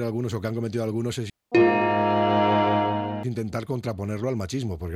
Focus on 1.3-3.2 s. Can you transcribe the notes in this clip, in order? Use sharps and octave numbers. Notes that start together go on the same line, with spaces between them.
G#2 A#3 F4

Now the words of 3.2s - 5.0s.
intentar contraponerlo al machismo, porque